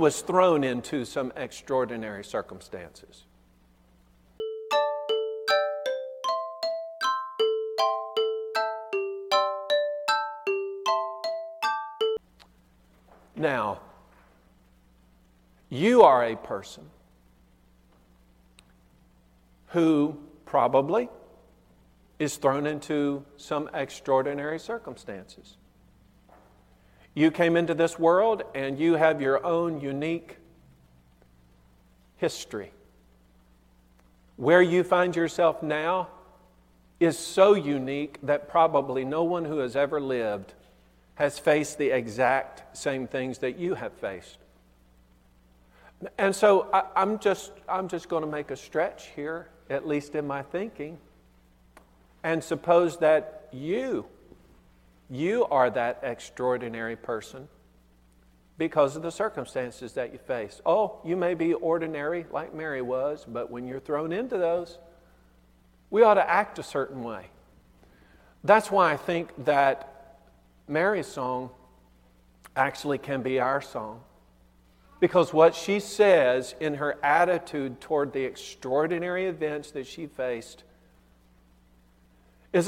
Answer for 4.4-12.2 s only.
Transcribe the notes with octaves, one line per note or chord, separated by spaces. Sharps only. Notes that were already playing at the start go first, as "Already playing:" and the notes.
Already playing: A4
D5 A5 D6
A4
D5 G5 E6 G6
C5
E5 C6
E5
C6 E6 G6
A4
E5 G5 C6
A4
E5 A5 E6 G6
G4
D5 G5 C6 E6
D5
A5 E6 G6
G4
E5 A5 C6
E5
A5 D6 G6
A4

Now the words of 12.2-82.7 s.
Now, you are a person who probably is thrown into some extraordinary circumstances. You came into this world and you have your own unique history. Where you find yourself now is so unique that probably no one who has ever lived has faced the exact same things that you have faced. And so I, I'm just, I'm just going to make a stretch here, at least in my thinking, and suppose that you, you are that extraordinary person because of the circumstances that you face. Oh, you may be ordinary like Mary was, but when you're thrown into those, we ought to act a certain way. That's why I think that Mary's song actually can be our song. Because what she says in her attitude toward the extraordinary events that she faced is